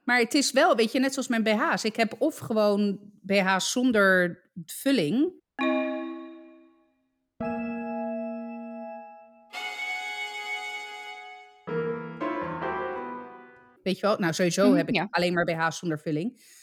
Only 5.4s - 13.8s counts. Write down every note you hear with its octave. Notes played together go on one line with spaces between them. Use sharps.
C4 E4 D#5
A#3 E5 G#5 E7
G#4 F#5
E3 A#3
E4 F4 C5 C#5 C6
E2
E4 F#4 G4 C5
B3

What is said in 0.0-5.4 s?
Maar het is wel, weet je, net zoals mijn BH's. Ik heb of gewoon BH's zonder vulling.